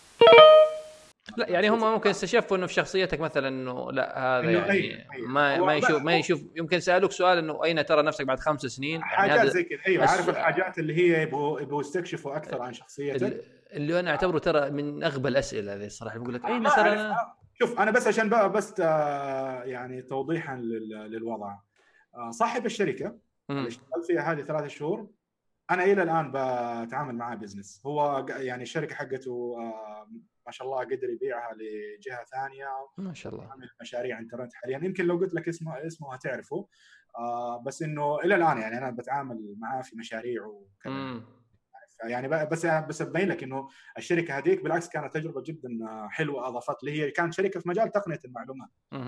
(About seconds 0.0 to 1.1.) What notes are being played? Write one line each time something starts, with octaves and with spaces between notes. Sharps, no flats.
A#4
E5
A#4
D#5